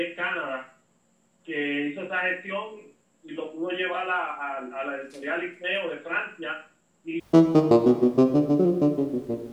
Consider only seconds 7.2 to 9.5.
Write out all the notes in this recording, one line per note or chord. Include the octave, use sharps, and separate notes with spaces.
E3
D#3
A#2
B2
B2
C3
D3
D3
F#3
F3
D3
C#3
B2
A#2